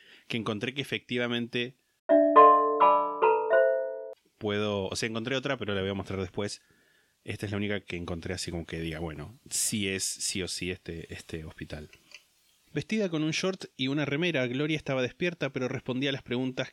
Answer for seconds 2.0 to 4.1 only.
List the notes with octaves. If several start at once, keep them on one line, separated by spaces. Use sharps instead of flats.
D4 D5 E5
A4 D5 D#5 F5 A5 C6
D5 G#5 A5 B5 D6 E6
A4 B4 A5 A#5
C5 E5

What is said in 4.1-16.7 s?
puedo, o sea, encontré otra, pero la voy a mostrar después. Esta es la única que encontré así como que diga, bueno, sí es sí o sí este, este hospital. Vestida con un short y una remera, Gloria estaba despierta, pero respondía a las preguntas